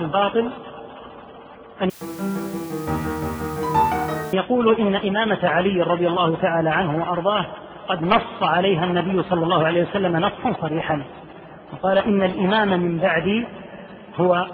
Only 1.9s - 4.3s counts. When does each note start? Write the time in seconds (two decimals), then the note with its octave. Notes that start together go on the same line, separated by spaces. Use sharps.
2.01 E3
2.18 G3
2.35 E3
2.53 E3
2.70 D#3
2.87 D#2
3.05 D#3
3.22 D#2
3.40 D#3
3.56 D#3
3.63 B5
3.74 D#2 A5
3.92 D#3 F#5
4.08 A3 D#5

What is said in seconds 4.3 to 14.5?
يقولوا إن إمامة علي رضي الله تعالى عنه وأرضاه قد نص عليها النبي صلى الله عليه وسلم نصا صريحا. وقال إن الإمام من بعدي هو